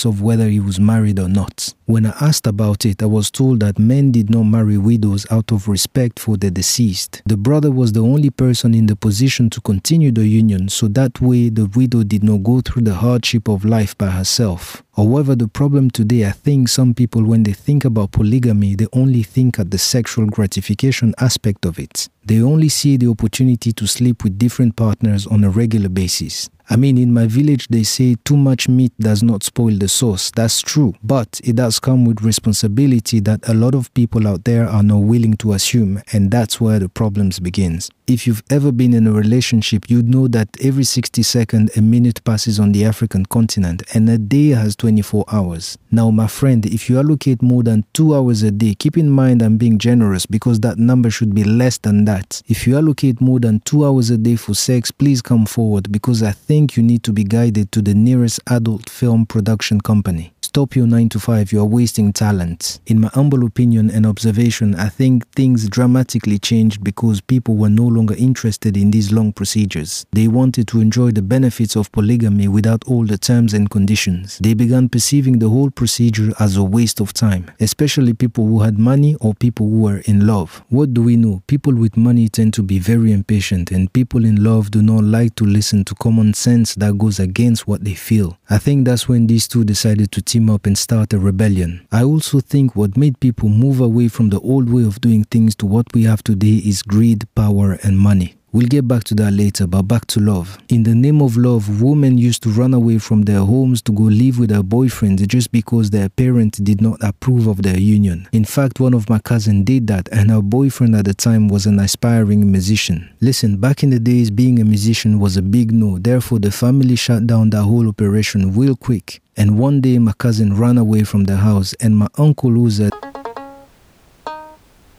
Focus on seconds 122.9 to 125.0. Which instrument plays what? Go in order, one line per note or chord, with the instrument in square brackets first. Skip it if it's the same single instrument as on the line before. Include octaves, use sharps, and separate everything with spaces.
[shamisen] G#4
C#4
C#4
A#3
C#4
D#4